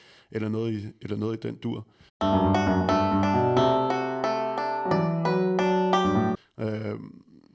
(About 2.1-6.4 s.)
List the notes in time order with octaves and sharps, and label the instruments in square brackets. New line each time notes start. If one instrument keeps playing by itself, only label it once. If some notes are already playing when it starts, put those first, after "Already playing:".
[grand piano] G2 [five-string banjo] A3
[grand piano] F#2
G2
[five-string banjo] F#4
[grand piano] F#2
F#2
[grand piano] G2 [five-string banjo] A3
[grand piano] G2
[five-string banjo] D4
[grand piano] B2
[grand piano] C3 [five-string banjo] A3
[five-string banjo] F#4
A3
D4
[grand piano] F#3
[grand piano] E3 [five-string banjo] D5
[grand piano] F#3 [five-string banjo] B4
[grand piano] F#3 [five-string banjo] D4
[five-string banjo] G4
[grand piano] G2
A2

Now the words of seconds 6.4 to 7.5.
Øh,